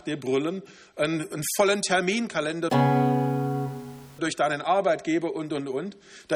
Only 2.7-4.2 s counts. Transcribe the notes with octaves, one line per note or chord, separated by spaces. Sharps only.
C#3 B3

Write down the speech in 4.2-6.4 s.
durch deinen Arbeitgeber und, und, und, da